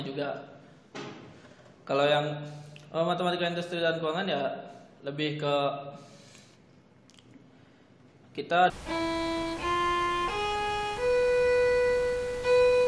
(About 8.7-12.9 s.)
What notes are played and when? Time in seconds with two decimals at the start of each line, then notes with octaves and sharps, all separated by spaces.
8.87 E4
9.59 F4
10.30 G#4
11.00 B4
12.43 B4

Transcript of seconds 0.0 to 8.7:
juga. Kalau yang oh, matematika industri dan keuangan ya lebih ke kita